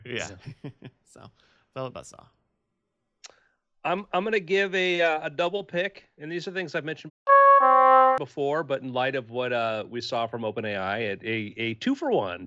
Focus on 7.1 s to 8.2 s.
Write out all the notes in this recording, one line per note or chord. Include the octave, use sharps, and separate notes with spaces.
C#5
C4